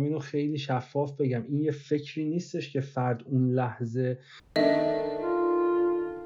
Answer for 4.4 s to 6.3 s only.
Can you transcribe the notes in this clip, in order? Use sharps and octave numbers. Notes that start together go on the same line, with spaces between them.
D#3 D4 A4 D#5 E5
F4